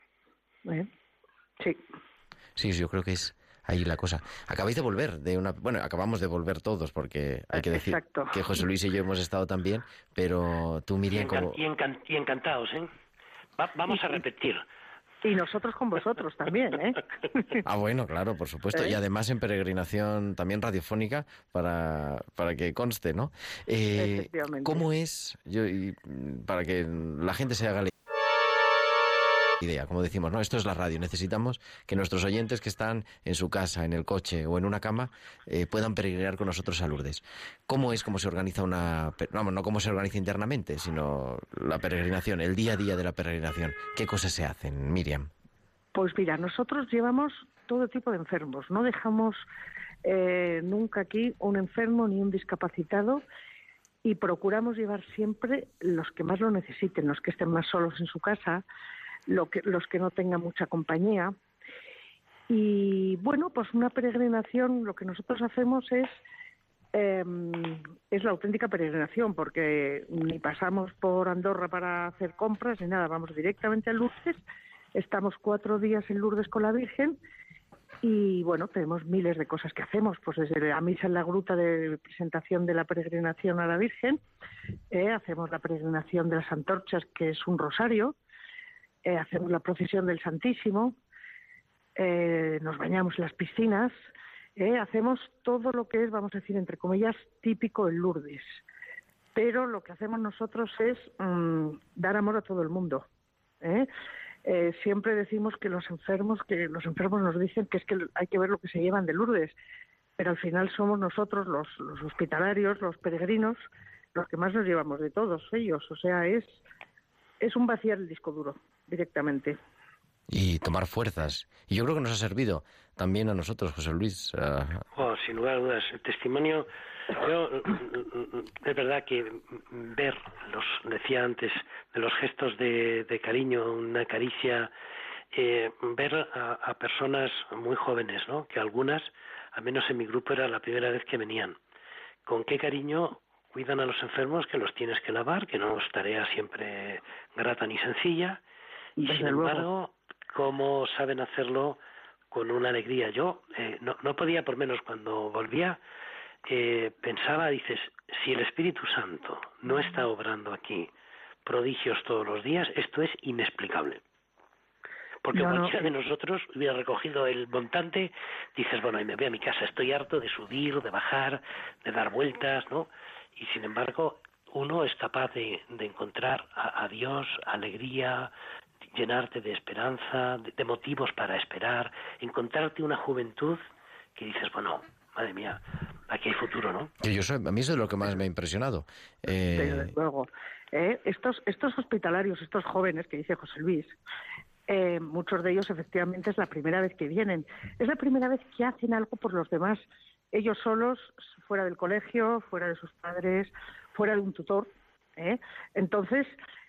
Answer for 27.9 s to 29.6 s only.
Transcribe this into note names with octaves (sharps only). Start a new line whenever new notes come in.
A4 A#4 C#5 D5 A5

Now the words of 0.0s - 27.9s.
¿Eh? Sí. Sí, yo creo que es ahí la cosa. Acabáis de volver de una, bueno, acabamos de volver todos porque hay que decir Exacto. que José Luis y yo hemos estado también, pero tú Miriam y, como y, encan y encantados, ¿eh? Va vamos a repetir. Y nosotros con vosotros también, ¿eh? ah, bueno, claro, por supuesto. ¿Eh? Y además en peregrinación también radiofónica para, para que conste, ¿no? Eh, ¿Cómo es, yo, y para que la gente se haga la